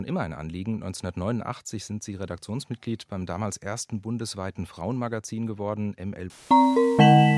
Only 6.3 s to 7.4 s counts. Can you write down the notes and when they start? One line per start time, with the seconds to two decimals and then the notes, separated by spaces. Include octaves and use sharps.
6.51 C4 A#5
6.76 A#4
6.99 D3 G#3 F#5 B6 E7 F#7